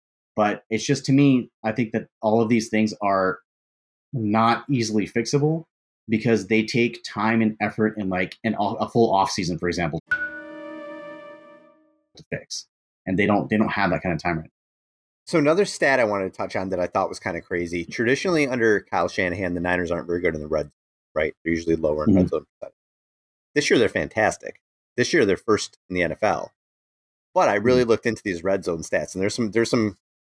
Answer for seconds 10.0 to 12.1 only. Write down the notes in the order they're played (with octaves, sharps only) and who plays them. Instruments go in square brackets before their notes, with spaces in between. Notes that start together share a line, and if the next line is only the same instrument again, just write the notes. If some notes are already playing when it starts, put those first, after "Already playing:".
[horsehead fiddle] D#4 D5 [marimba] F#6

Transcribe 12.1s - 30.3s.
to fix, and they don't they don't have that kind of time right. So another stat I wanted to touch on that I thought was kind of crazy. Traditionally, under Kyle Shanahan, the Niners aren't very good in the red, right? They're usually lower in red zone. percentage. This year, they're fantastic. This year, they're first in the NFL. But I really looked into these red zone stats, and there's some there's some